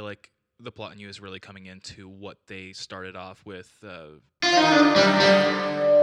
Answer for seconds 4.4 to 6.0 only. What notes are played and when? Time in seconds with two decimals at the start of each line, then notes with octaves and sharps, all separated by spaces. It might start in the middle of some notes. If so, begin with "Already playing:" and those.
4.43 F4
4.52 F3
4.57 D#4
4.62 D#3
4.71 D3 D4
4.96 C3 D#3 G3
5.20 D3 F3 G3
5.40 D#3
5.45 D3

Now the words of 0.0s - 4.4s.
like the plot in you is really coming into what they started off with. Uh,